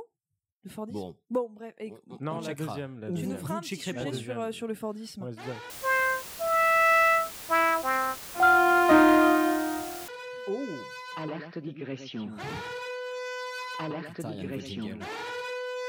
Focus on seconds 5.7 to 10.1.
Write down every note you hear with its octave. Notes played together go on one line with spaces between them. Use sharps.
C5
E5
E4
C4
F4 F#5 F6
D#4 D#5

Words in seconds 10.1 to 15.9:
Oh. Alerte digression. Alerte y digression.